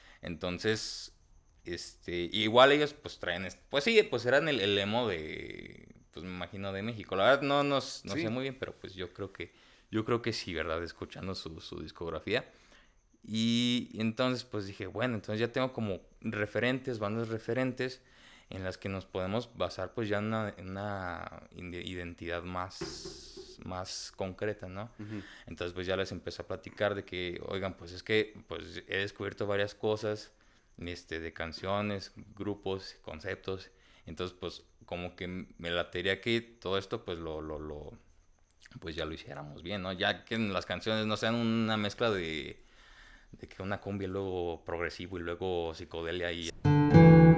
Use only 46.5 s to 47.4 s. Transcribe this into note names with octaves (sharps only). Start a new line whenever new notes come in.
D3
D2 E3